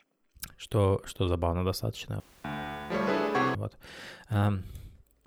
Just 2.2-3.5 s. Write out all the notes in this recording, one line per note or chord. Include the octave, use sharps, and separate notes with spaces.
D2
F3 G3 A3 C#5
D4 E4 G#4 A4 B4
C3 G4 C5 F#5 C#6 G#6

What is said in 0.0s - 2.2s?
что, что забавно достаточно.